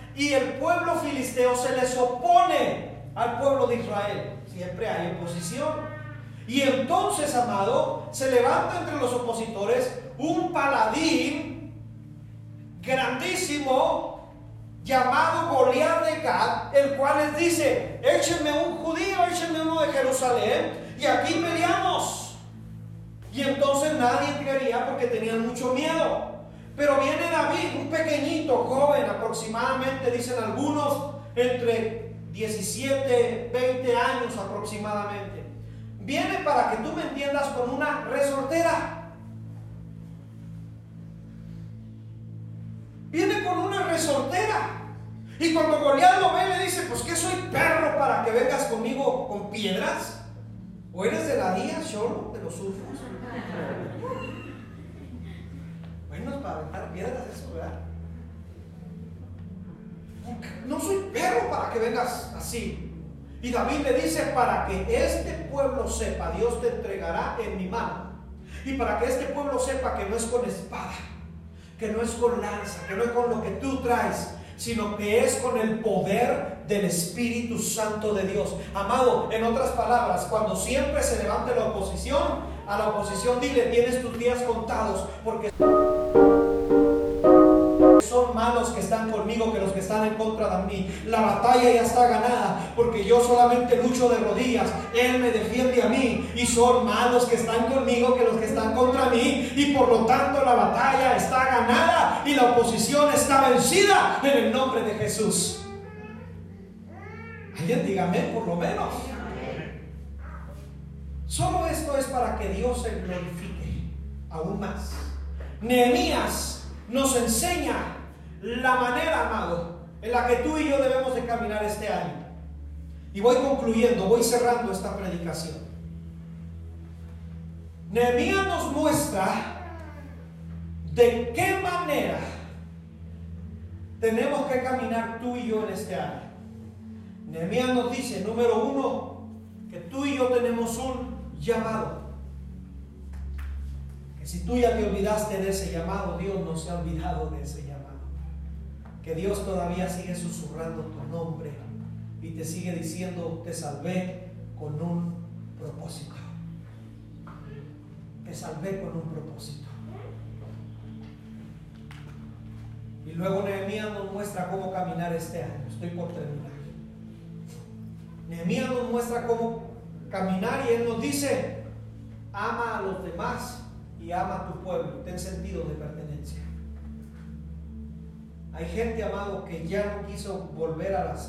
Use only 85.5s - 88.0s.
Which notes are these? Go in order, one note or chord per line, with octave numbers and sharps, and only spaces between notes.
D4 F#4 A4 D#5
D4 G4 A#4
D4 G4 A#4
D#4 F#4 C5 D#5
D#4 F#4 C5 D#5